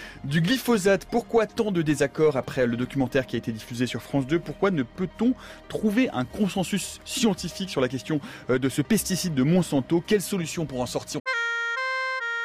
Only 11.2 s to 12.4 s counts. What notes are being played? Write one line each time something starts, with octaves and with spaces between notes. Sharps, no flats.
C5
A#4
C5
A#4